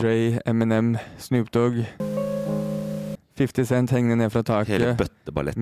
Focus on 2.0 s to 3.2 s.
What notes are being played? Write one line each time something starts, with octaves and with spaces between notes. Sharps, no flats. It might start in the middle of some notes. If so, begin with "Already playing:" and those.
Already playing: D#3 G#3 C5
C#5
D#3 G#3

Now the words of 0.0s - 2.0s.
Dre, Eminem, Snoop Dogg,